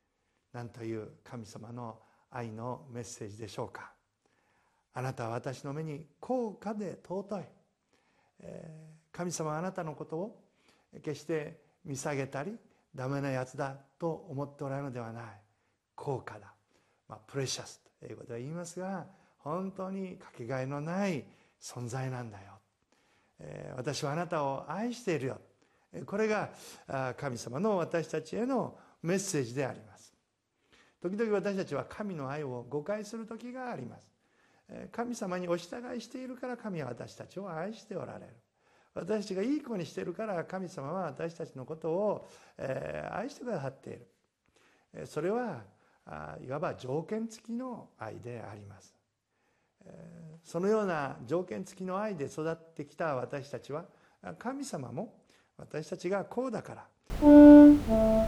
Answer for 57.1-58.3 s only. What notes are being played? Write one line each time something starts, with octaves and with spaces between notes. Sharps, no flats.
D4
A3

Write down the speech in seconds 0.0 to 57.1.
何という神様の愛のメッセージでしょうか。あなたは私の目に高価で尊い、神様はあなたのことを決して見下げたりダメなやつだと思っておられるのではない。高価だ、まあ、プレシャスと英語では言いますが本当にかけがえのない存在なんだよ、私はあなたを愛しているよ。これが神様の私たちへのメッセージであります。時々私たちは神の愛を誤解する時があります。神様にお従いしているから神は私たちを愛しておられる。私たちがいい子にしているから神様は私たちのことを愛してくださっている。それはいわば条件付きの愛であります。そのような条件付きの愛で育ってきた私たちは神様も私たちがこうだから